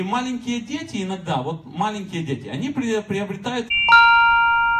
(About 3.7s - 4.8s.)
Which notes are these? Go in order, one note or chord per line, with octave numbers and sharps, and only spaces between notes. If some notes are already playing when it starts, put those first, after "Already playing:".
Already playing: D7 F7
A#5 F6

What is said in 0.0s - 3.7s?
маленькие дети иногда, вот маленькие дети, они приобретают